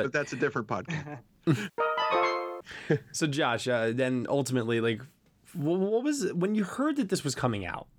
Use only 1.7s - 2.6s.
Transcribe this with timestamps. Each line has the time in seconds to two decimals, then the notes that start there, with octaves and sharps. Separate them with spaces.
1.78 A#4 D#5
1.98 D#5 A5 B5
2.10 F4 A4 C5 C#6 D#6
2.22 C6 C#6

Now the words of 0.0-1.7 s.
But that's a different podcast.